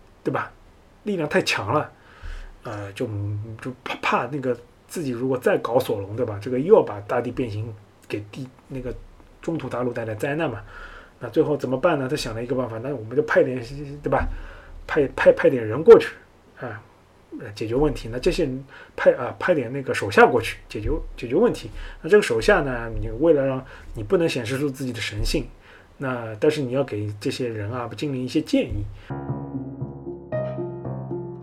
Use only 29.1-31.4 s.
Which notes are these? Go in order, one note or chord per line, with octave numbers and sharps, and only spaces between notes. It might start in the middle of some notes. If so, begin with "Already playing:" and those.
Already playing: C#2
C#2
C3
C#2
F3
C2 D#5
F3
C2
F3